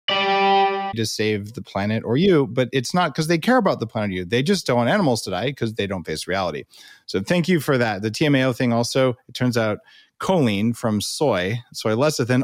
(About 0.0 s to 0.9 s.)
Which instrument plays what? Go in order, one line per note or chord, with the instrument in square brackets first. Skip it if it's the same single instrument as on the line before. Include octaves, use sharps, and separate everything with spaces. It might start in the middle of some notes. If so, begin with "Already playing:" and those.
[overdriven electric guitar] G4 D5